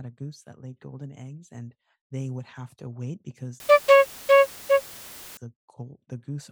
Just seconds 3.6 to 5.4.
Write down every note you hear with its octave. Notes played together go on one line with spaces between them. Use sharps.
D5
C#5
C#5
C#5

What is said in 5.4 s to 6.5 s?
the gold, the goose